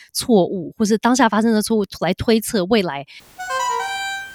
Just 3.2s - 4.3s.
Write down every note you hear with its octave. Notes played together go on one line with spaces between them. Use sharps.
F#5
C5
B5
A#4
G5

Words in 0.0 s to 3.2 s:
错误或是当下发生的错误来推测未来